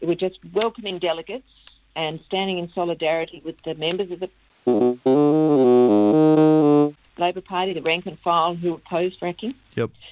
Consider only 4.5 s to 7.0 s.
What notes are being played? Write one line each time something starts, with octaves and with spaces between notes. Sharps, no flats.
B2
G#2
B2
C3
D3
D#3
D3
C3
B2
G#2
D#3
D#3
D3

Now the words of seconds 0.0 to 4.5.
We're just welcoming delegates and standing in solidarity with the members of the